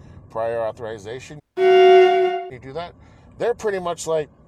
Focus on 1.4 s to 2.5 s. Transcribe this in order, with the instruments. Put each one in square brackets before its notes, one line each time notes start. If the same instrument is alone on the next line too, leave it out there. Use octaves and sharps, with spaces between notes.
[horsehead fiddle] F#4 F5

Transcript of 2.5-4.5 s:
You do that. They're pretty much like,